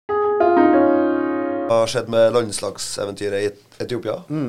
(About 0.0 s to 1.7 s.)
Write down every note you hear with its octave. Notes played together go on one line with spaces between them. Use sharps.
G#4
G#4
F4
D#4
C#4